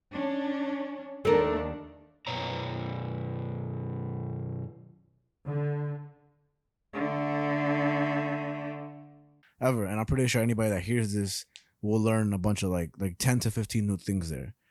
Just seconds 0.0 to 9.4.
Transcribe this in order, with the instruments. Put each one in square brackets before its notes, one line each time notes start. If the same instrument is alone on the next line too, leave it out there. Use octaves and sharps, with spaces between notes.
[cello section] C#4 D4
[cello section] D#2 D4 [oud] A3 A#4
[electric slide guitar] F#2 B2 C#5 A#5
[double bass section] D3
[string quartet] D3 A3